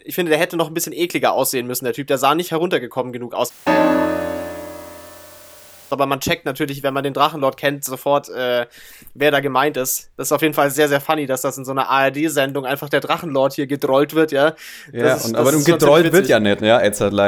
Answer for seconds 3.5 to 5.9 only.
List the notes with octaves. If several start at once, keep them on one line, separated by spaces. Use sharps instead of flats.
F2 C4 D4 D#4 C#5 A5